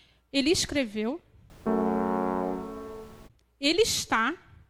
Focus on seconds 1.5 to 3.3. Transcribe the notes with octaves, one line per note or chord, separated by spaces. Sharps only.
F#2 A3